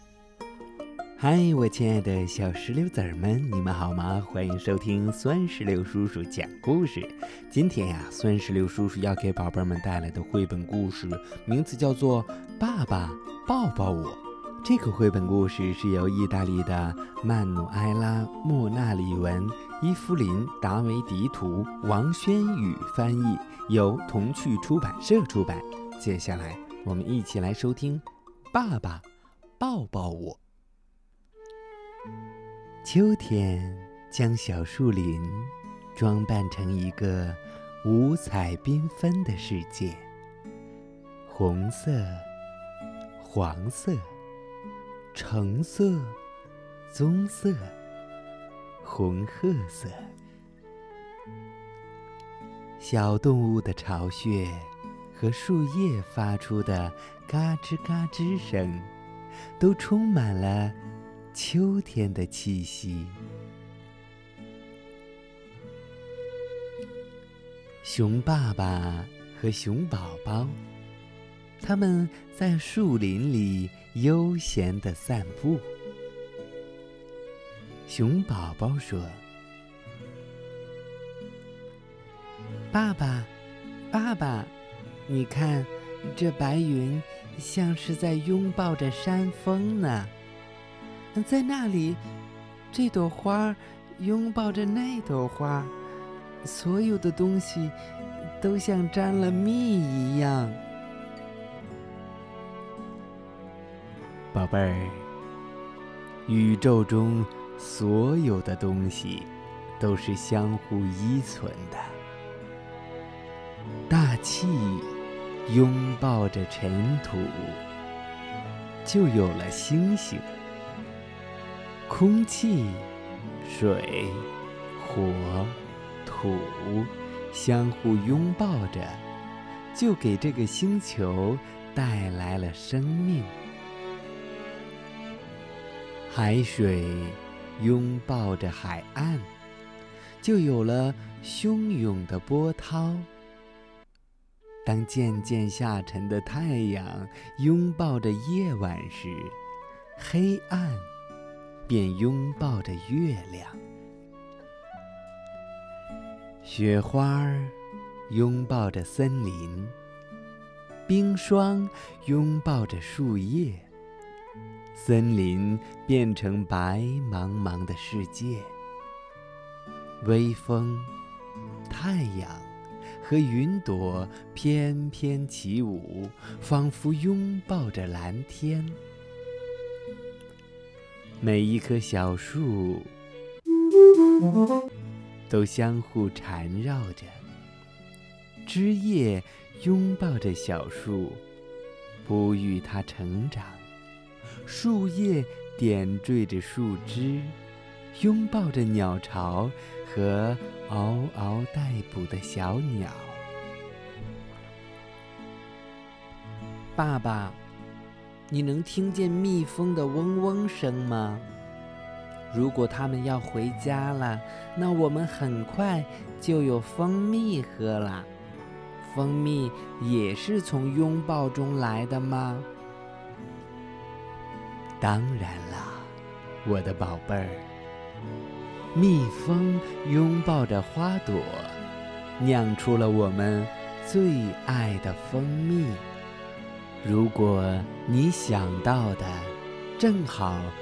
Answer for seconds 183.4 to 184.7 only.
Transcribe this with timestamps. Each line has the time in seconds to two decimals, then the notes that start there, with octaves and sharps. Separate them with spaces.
183.47 E4
183.72 G4
183.95 E4
184.21 F3
184.33 A3
184.48 C4